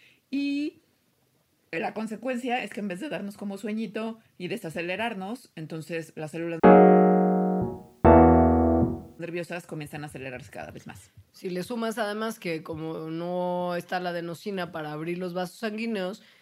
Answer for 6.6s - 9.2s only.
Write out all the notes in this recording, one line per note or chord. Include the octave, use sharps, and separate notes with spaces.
F#3 A#3 D#4 G#4
E2 E3 A#3 F#4 A5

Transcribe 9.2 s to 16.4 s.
nerviosas comienzan a acelerarse cada vez más. Si le sumas además que como no está la adenosina para abrir los vasos sanguíneos,